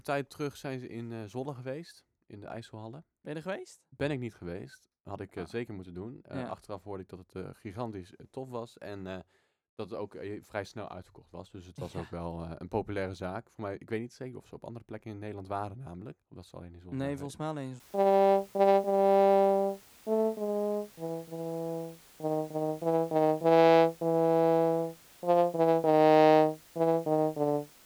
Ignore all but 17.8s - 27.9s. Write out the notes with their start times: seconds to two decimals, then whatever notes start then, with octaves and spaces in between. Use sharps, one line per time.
17.94 G3
18.55 G3
18.86 G3
20.07 A3
20.38 G#3
20.99 E3
21.29 E3
22.21 D#3
22.51 D#3
22.82 E3
23.11 D#3
23.42 E3
24.03 E3
25.24 F3
25.55 E3
25.85 D#3
26.76 E3
27.06 D#3
27.36 D3